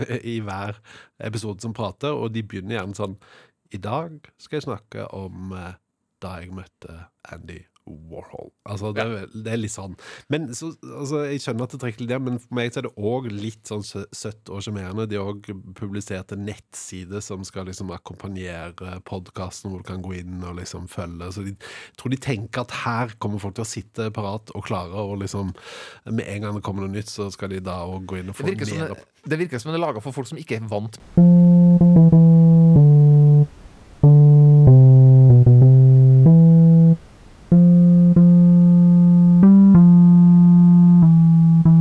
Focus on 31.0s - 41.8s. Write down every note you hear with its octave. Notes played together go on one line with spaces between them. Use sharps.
F3
F3
E3
E3
D3
D3
C3
B2
B2
C3
E3
F3
F3
G3
F3
E3
E3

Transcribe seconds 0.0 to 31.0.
i hver episode som prater, og de begynner gjerne sånn I dag skal jeg snakke om eh, da jeg møtte Andy Warhol. Altså, det, er, det er litt sånn. Men så, altså, Jeg skjønner at det trekker til det, men for meg så er det òg litt sånn søtt og sjarmerende. De òg publiserte nettsider nettside som skal liksom akkompagnere podkasten, hvor du kan gå inn og liksom følge. Så de tror de tenker at her kommer folk til å sitte parat og klare og liksom Med en gang det kommer noe nytt, så skal de da òg gå inn og få mer det, det virker som det er laga for folk som ikke er vant